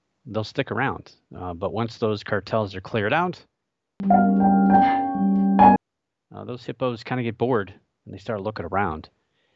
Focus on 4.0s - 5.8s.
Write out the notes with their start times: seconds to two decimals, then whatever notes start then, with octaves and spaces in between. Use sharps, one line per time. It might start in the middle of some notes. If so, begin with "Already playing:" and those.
Already playing: G3
4.10 F5
4.25 C#4
4.40 G5
4.70 C#4 G5
5.15 G3
5.59 C#4 G#5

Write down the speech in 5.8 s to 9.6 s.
uh, those hippos kind of get bored and they start looking around.